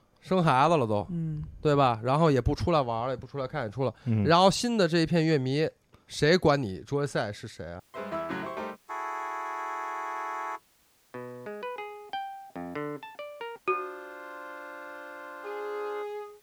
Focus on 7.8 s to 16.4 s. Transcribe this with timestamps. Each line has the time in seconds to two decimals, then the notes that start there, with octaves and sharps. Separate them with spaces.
7.94 G2 G#3 B4 C5 E5 C6
8.11 E2 E4 E5 B5 E6
8.29 F#2 A2 C#3 F#3
8.43 E4 G4 C5 C6 C#6
8.57 G3 A3 D#4 G4 A#4 C5
8.89 E4 F#4 G#4 A4
11.14 B2
11.46 G#3
11.63 B4
11.78 G#4
12.13 G5
12.56 F2
12.75 D3
13.03 A5
13.19 D5
13.41 A#4
13.68 D4 F4 F#4 C5
15.44 G#4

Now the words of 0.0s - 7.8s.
生孩子了都，嗯，对吧？然后也不出来玩了，也不出来看演出了。嗯，然后新的这一片乐迷，谁管你桌游赛是谁啊？